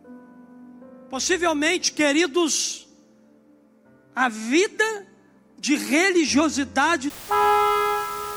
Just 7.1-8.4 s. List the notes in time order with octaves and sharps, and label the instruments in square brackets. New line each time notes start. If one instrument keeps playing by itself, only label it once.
[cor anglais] G#4 [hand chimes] G#5 B5 E6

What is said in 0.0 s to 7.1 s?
Possivelmente, queridos, a vida de religiosidade